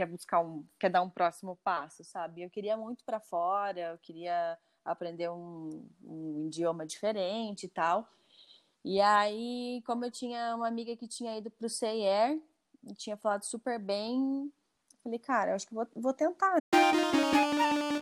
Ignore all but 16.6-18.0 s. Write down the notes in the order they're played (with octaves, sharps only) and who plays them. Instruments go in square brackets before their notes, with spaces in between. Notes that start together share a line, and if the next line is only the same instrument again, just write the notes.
[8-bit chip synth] D#4 F4 [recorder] G5
[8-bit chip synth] D#4 F4
C#4 D#4
[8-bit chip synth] D4 [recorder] G#5
[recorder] A#5
A5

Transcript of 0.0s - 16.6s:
buscar um, quer dar um próximo passo, sabe? Eu queria muito para fora, eu queria aprender um, um idioma diferente e tal. E aí, como eu tinha uma amiga que tinha ido pro CIR, e tinha falado super bem, falei, cara, eu acho que vou, vou tentar,